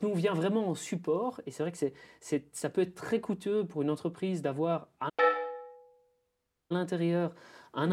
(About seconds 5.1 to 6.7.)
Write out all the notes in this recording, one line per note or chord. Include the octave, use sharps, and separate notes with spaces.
B4 G#5 E6 A6 A#6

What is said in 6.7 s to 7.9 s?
l'intérieur un